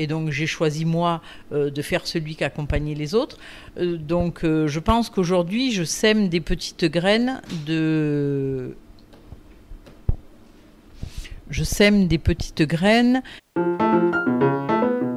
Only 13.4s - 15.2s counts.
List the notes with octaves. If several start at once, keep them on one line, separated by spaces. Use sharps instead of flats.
F3
A3
F3
F6
B2
C#3
A3
B3
B2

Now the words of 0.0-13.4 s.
Et donc j'ai choisi moi de faire celui qui accompagnait les autres. donc je pense qu'aujourd'hui, je sème des petites graines de je sème des petites graines